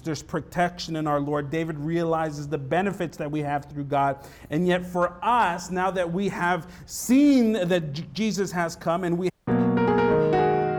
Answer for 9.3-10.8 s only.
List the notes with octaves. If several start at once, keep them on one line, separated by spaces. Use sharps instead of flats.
B2 F#3 A#3
A#4
G#4
A#4
D#3 G#3
F#4
G#4